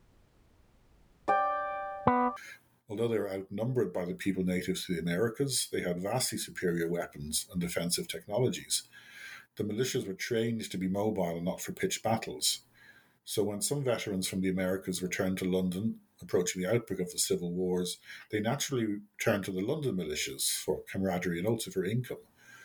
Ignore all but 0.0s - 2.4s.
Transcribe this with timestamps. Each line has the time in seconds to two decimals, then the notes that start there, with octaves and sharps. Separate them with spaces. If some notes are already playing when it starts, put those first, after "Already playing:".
1.28 D5 G5
2.07 B3